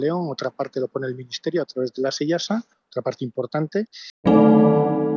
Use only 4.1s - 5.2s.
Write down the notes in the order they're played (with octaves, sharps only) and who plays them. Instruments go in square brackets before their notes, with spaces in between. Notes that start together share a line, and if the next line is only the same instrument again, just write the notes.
[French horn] D3 [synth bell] D#3 F#3 A3 C4 D#4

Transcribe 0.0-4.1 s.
León, otra parte lo pone el Ministerio a través de la SEIASA, otra parte importante,